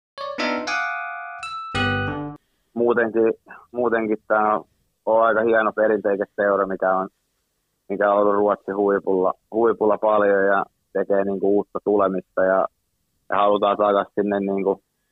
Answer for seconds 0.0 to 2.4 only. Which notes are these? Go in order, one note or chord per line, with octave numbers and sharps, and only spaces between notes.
C#5 D5
B3 D4 D#4 F4 E5 F5
F5 F#5 G#5 D6 D#6
E6
G1 B3 G4 D#6 F#6
D3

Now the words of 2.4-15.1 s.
muutenkin, muutenkin tämä on, on aika hieno perinteikäs seura, mikä on, mikä on ollut Ruotsin huipulla, huipulla paljon, ja, tekee niin kuin uutta tulemista ja, ja halutaan saada sinne niin kuin